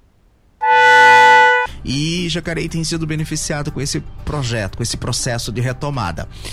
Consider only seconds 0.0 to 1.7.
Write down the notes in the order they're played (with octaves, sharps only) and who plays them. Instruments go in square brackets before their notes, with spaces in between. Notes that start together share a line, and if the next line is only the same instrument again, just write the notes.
[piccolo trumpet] B4 [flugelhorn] A5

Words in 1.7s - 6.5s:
E Jacareí tem sido beneficiado com esse projeto, com esse processo de retomada.